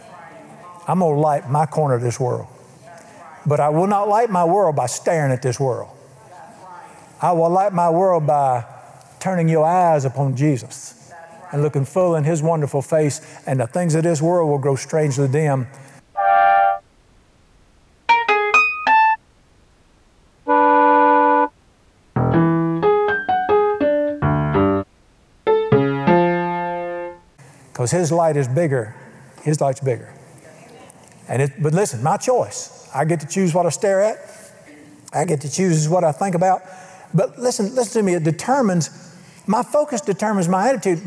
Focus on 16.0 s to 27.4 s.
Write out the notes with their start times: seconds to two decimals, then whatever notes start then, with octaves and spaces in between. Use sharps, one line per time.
16.18 D5 F5 G5
18.09 A#4
18.28 G#4
18.54 D#6
18.87 A5
20.48 D4 B4
22.16 E1
22.34 E3
22.83 G#4
23.08 G6
23.29 F#5
23.49 G#4
23.81 D4
24.22 D2
24.54 G2
25.47 A4
25.72 C#3
26.07 F3